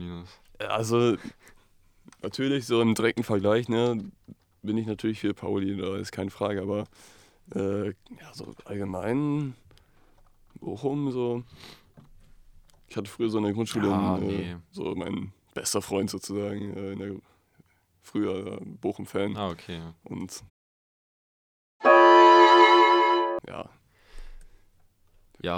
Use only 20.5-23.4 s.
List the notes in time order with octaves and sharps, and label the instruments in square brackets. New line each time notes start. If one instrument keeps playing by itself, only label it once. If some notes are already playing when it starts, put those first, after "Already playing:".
[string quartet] F4 A4 B5 [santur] C#5 D#5 G5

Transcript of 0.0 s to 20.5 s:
Linus. Also natürlich so im direkten Vergleich, ne, bin ich natürlich für Pauli, da ist keine Frage, aber äh, ja, so allgemein Bochum so. Ich hatte früher so in der Grundschule ja, einen, äh, so meinen bester Freund sozusagen, äh, der, früher äh, Bochum-Fan. Ah, okay. Und